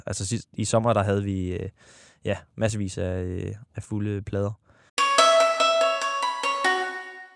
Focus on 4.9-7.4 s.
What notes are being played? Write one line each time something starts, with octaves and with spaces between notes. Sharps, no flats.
C#5
E5
E5
E5
C#5
C#5
B5
C#5
F#4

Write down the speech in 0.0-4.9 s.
Altså sidst, i sommer, der havde vi øh, ja, massevis af, øh, af fulde plader.